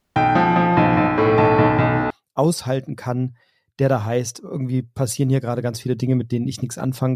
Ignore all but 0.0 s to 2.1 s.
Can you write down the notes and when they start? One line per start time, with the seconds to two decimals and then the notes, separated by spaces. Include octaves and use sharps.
0.16 B1 G5
0.35 F3
0.56 F3
0.77 B1
0.97 B1
1.18 A2
1.38 B1 A5
1.58 B1
1.78 B1